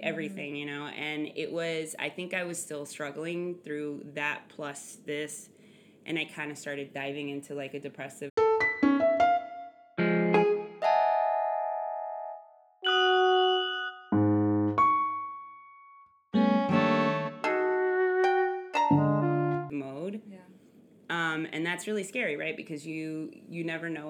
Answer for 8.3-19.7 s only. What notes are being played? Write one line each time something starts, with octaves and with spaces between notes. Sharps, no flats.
A4
B6
C#4
E5
F5
F3 G#3
G#4
D#5 E5 F#5 G#5 A5
F#4 D#6 F#6 F#7
G#2
C#6
G3 A3 B3 C#4
D#3 G3 A3 A#3 D4 C#5
D#4 F#4 G#4 A4
G5
D4 A5 A#5
D3 G#3
F4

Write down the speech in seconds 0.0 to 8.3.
everything, mm-hmm. you know. And it was, I think I was still struggling through that plus this. And I kind of started diving into like a depressive